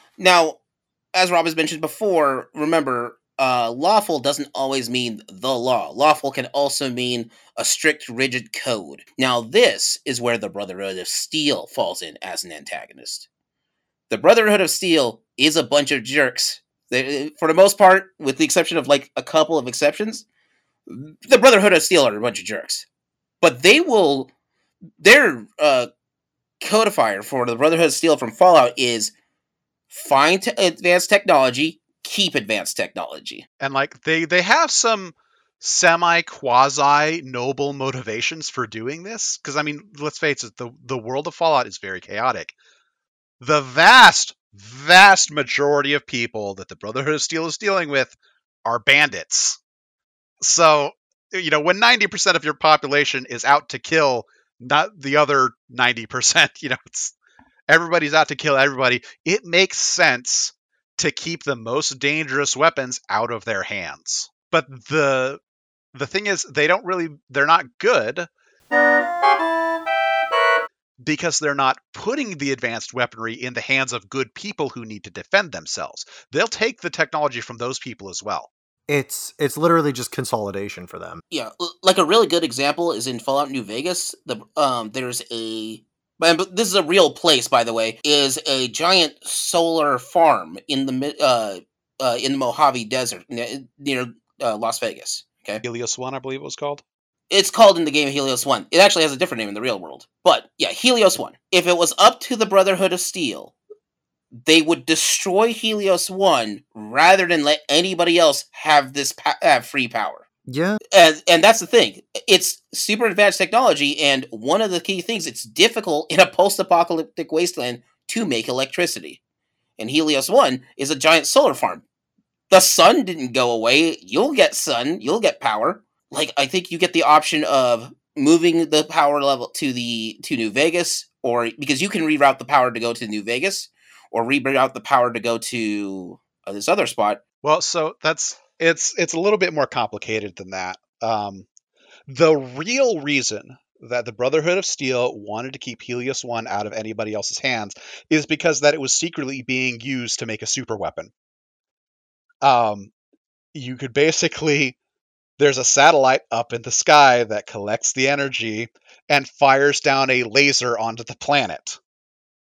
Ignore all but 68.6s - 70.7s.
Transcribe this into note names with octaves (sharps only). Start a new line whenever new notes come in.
B3 D4 A#5
F4
G4 G#4 C#5 F5 G#5 C6
E4 A5
E5 G5
A#4 B4 C#5 E5 F#6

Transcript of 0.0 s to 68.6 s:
now, as Rob has mentioned before, remember, uh, lawful doesn't always mean the law. Lawful can also mean a strict, rigid code. Now, this is where the Brotherhood of Steel falls in as an antagonist. The Brotherhood of Steel is a bunch of jerks. They, for the most part, with the exception of like a couple of exceptions, the Brotherhood of Steel are a bunch of jerks but they will their uh codifier for the Brotherhood of Steel from Fallout is find advanced technology, keep advanced technology. and like they they have some semi quasi noble motivations for doing this because i mean let's face it the the world of fallout is very chaotic the vast vast majority of people that the brotherhood of steel is dealing with are bandits so you know when 90% of your population is out to kill not the other 90% you know it's everybody's out to kill everybody. It makes sense to keep the most dangerous weapons out of their hands. But the the thing is they don't really they're not good